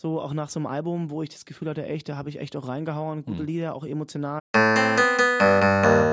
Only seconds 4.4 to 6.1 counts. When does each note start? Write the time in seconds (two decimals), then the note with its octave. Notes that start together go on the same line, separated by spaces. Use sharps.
4.55 A2
4.76 C4
4.98 B3
5.19 B3
5.40 G2
5.62 G2
5.84 D#2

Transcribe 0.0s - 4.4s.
So auch nach so einem Album, wo ich das Gefühl hatte, echt, da habe ich echt auch reingehauen. Gute Lieder, auch emotional.